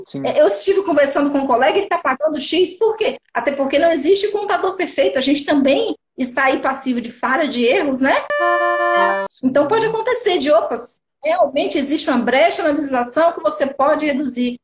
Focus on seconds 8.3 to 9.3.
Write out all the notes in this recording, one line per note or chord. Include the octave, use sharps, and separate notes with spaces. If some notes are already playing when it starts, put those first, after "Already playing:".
Already playing: D5
F4
F4
F4
C6
G3 A#5
G5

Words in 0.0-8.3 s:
Sim. É, eu estive conversando com um colega, ele está pagando X, por quê? Até porque não existe contador perfeito. A gente também está aí passivo de falha, de erros, né?